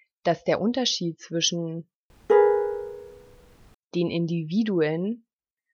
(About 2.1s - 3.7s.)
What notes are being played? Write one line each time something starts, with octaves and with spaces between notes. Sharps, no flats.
G#4 A#4 B4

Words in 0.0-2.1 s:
dass der Unterschied zwischen